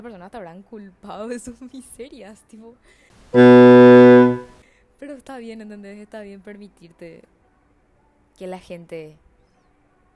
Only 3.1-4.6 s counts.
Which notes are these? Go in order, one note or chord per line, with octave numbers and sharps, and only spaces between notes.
B2 B4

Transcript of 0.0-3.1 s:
personas te habrán culpado de sus miserias? Tipo,